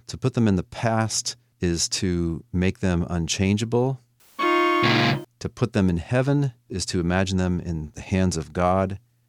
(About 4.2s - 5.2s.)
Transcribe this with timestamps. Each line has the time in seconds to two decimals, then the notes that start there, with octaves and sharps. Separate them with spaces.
4.39 D#4 F4 C#6
4.83 C#2 A#2